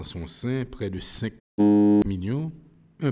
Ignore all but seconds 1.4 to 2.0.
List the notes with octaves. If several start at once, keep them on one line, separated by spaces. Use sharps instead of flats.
G#2